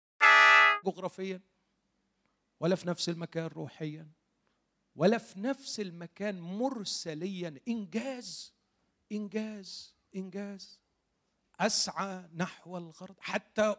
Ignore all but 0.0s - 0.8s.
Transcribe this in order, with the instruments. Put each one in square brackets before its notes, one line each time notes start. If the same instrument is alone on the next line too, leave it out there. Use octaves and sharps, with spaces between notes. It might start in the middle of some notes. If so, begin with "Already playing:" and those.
[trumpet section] D4 G#4 E5